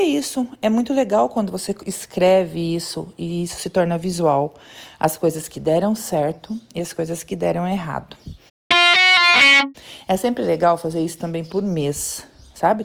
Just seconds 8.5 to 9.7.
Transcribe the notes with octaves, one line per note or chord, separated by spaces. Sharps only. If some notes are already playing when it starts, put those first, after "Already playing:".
F4
F#4
F4
B3
C#4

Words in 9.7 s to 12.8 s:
É sempre legal fazer isso também por mês sabe?